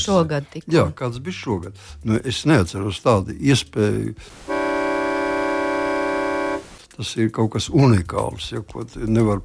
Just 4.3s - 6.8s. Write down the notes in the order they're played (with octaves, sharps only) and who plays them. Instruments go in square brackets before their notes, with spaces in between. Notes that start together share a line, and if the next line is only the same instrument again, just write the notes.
[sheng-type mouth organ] D4 E4 G4 C#5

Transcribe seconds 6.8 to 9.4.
Tas ir kaut kas unikāls, ja, ko nevar